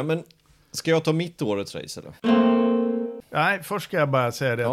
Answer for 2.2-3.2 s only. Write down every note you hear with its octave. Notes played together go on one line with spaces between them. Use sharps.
A3 A#3 C4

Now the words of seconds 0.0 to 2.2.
Men ska jag ta mitt årets race eller?